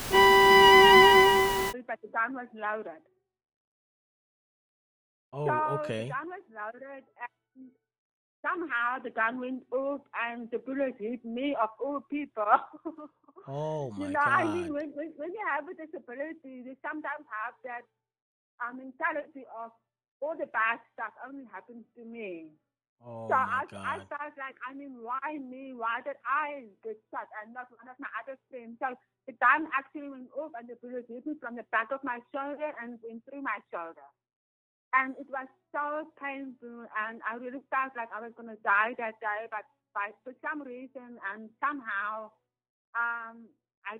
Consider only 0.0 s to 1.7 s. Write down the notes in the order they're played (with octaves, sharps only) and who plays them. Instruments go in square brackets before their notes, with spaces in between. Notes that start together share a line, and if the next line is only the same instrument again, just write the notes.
[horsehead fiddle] G4 B5